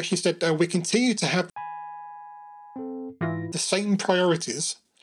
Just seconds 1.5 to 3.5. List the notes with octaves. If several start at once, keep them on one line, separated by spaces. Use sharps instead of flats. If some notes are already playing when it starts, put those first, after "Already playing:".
G#5 B5
C4 A4
G#2 E3 E4 F4 B4 A#6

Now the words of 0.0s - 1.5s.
actually said, uh, "We continue to have